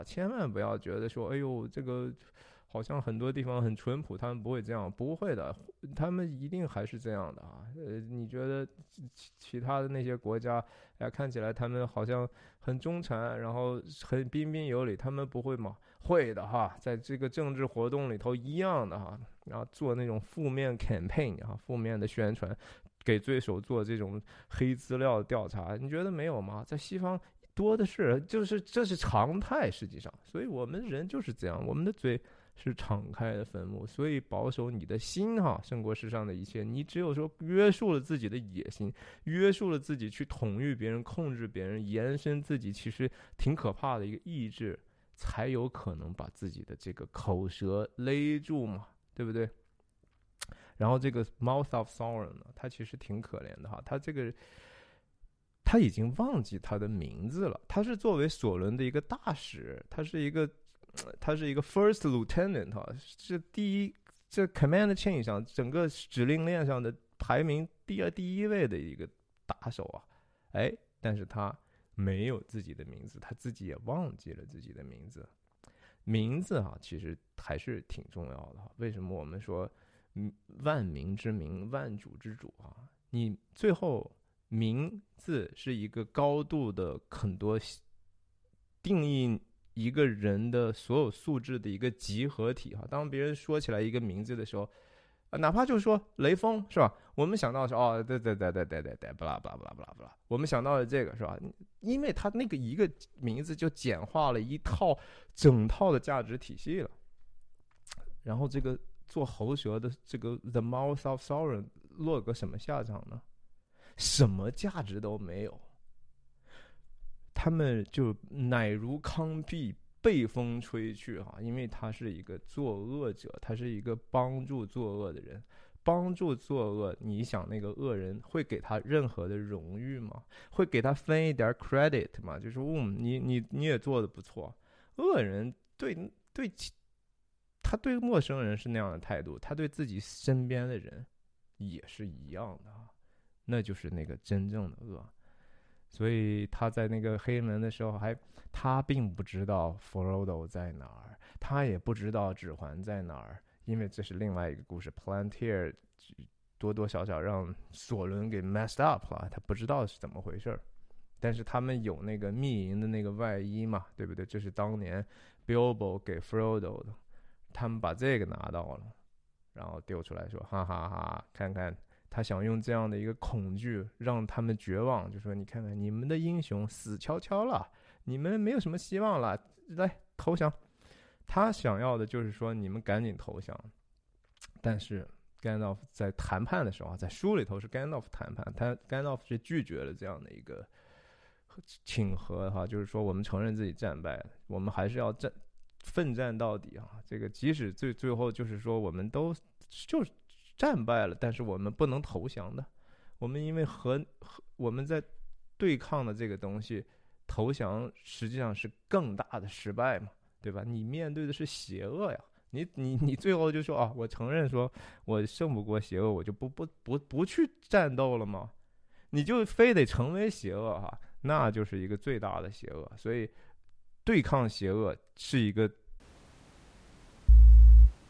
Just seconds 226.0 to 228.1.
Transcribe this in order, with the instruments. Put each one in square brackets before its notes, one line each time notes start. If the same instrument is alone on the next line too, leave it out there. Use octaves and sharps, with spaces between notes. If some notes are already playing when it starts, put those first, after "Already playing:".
[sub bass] A1